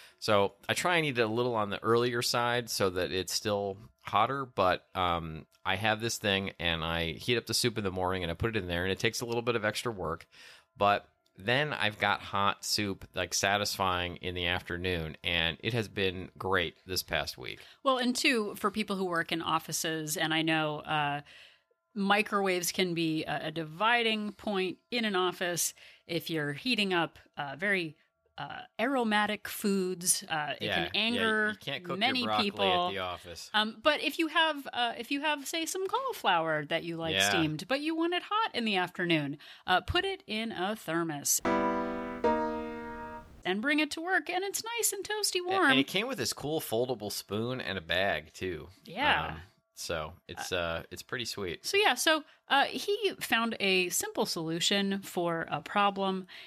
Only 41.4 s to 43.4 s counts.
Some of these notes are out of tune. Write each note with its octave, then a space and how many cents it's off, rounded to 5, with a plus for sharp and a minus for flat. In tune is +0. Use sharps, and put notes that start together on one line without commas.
G3 +0 B3 +0 E4 +0
A#3 +15 D#4 +0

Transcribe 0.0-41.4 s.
so I try and eat it a little on the earlier side so that it's still hotter. But um, I have this thing, and I heat up the soup in the morning, and I put it in there, and it takes a little bit of extra work, but then I've got hot soup, like satisfying in the afternoon, and it has been great this past week. Well, and two, for people who work in offices, and I know uh, microwaves can be a, dividing point in an office if you're heating up uh, very uh, aromatic foods. Uh, it yeah, can anger yeah, you can't cook many people at the office. Um, but if you have, uh, if you have, say, some cauliflower that you like Yeah. steamed, but you want it hot in the afternoon, uh, put it in a thermos